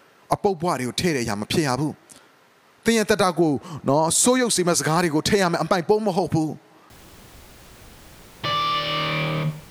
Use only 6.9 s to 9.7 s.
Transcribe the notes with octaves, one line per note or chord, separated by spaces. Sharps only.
D#2 D5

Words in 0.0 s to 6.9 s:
အပုပ်ဘွားတွေကိုထည့်တဲ့အရာမဖြစ်ရဘူးသင်ရဲ့တက်တာကိုနော်ဆိုးရုပ်စီမဲ့စကားတွေကိုထည့်ရမယ်အပိုင်ပုံးမဟုတ်ဘူး